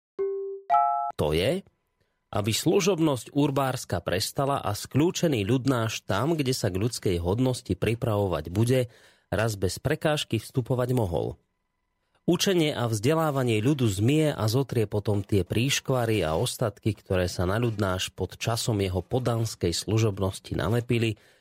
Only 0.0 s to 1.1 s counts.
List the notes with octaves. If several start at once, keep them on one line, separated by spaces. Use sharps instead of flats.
G4
F5 G#5 E6